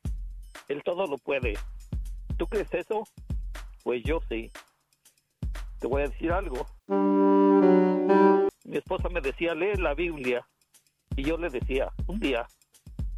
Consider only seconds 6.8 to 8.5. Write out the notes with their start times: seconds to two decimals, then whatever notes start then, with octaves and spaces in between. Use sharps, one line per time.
6.91 G3 D4
7.62 F#3
8.09 G3 D#4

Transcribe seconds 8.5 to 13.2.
Mi esposa me decía, lee la Biblia. Y yo le decía, un día.